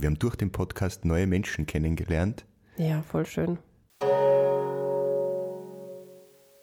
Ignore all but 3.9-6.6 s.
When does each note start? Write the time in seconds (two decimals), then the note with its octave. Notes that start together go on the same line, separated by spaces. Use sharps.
4.01 C#3 F#3 G#3 A#4